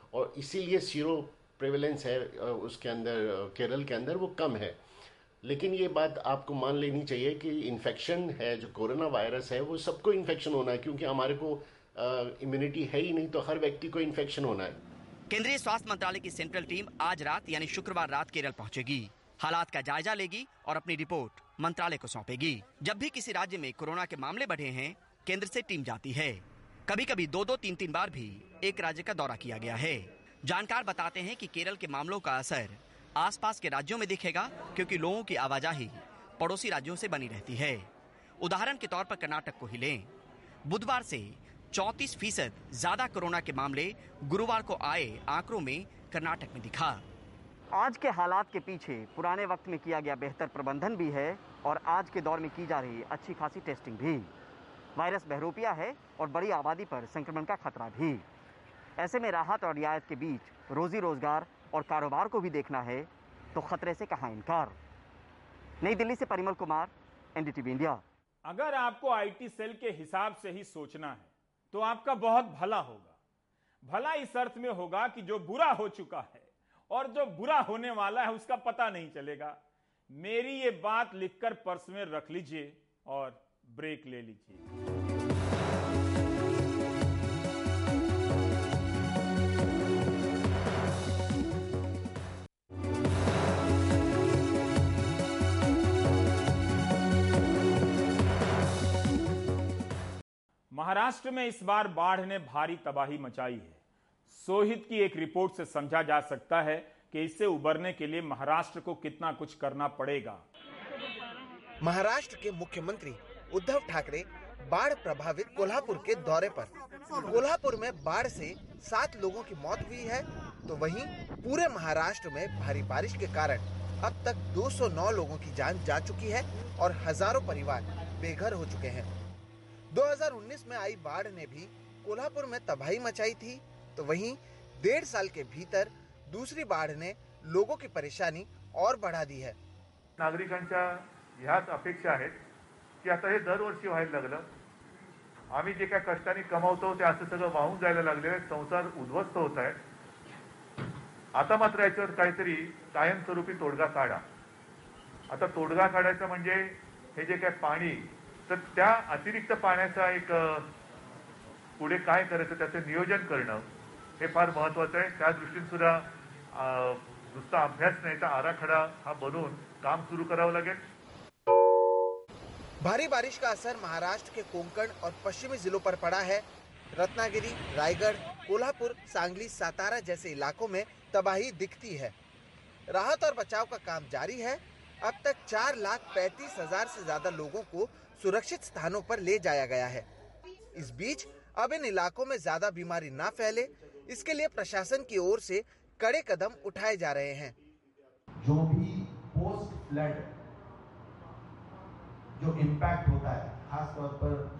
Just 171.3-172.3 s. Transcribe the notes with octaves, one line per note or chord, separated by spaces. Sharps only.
F#4 A#4 C#5 A5 B5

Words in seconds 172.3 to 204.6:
भारी बारिश का असर महाराष्ट्र के कोंकण और पश्चिमी जिलों पर पड़ा है? रत्नागिरी, रायगढ़, कोल्हापुर, सांगली, सातारा जैसे इलाकों में तबाही दिखती है। राहत और बचाव का काम जारी है। अब तक चार लाख पैंतीस हज़ार से ज़्यादा लोगों को सुरक्षित स्थानों पर ले जाया गया है। इस बीच, अब इन इलाकों में ज़्यादा बीमारी ना फैले, इसके लिए प्रशासन की ओर से कड़े कदम उठाए जा रहे हैं। जो भी पोस्ट फ्लड जो इम्पैक्ट होता है खास तौर पर